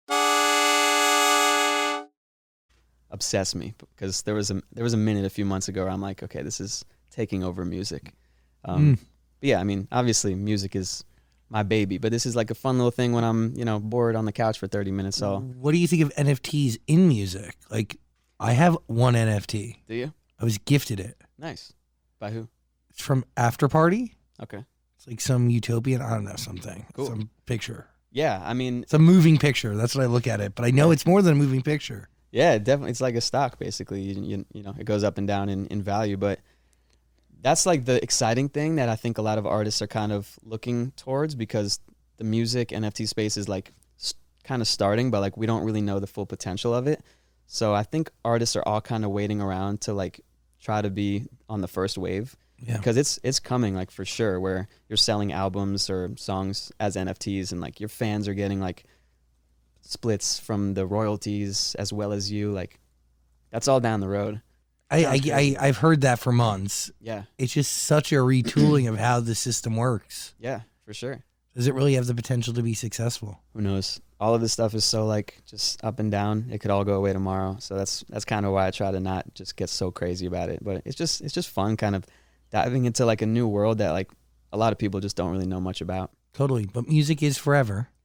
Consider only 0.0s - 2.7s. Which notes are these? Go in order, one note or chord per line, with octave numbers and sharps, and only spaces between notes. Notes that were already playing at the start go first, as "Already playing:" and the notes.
D4 G#4 F#5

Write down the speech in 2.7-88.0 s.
obsess me because there was a there was a minute a few months ago where I'm like okay this is taking over music um, but yeah I mean obviously music is my baby but this is like a fun little thing when I'm you know bored on the couch for 30 minutes so What do you think of NFTs in music? Like, I have one NFT. do you I was gifted it. nice by who It's from After Party. okay It's like some utopian, I don't know, something. Cool. Some picture. yeah I mean It's a moving picture. That's what I look at it. But I know it's more than a moving picture. Yeah, it definitely. It's like a stock, basically. You, you, you know, it goes up and down in, in value, but that's like the exciting thing that I think a lot of artists are kind of looking towards because the music NFT space is like s- kind of starting, but like we don't really know the full potential of it. So I think artists are all kind of waiting around to like try to be on the first wave Yeah. because it's it's coming like for sure where you're selling albums or songs as NFTs and like your fans are getting like splits from the royalties as well as you like that's all down the road I, I, I, I've heard that for months. yeah It's just such a retooling of how the system works. yeah for sure Does it really have the potential to be successful? who knows all of this stuff is so like just up and down it could all go away tomorrow so that's that's kind of why i try to not just get so crazy about it but it's just it's just fun kind of diving into like a new world that like a lot of people just don't really know much about Totally. But music is forever.